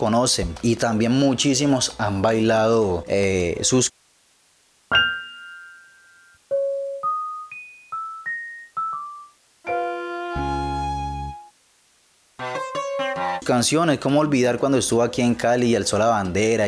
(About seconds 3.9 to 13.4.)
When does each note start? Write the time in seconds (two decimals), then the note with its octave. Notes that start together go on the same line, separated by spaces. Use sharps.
4.92 F6 G6 F7
6.51 C#5
7.03 D#6
7.52 D#7
7.92 E6
8.26 A#6
8.77 E6
8.93 D6
9.67 F4 B4 F5 D7
10.36 C#2 C#4 G#5
12.39 B2
12.55 C5
12.75 C#5
12.99 C4
13.16 F2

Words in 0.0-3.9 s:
conocen y también muchísimos han bailado eh, sus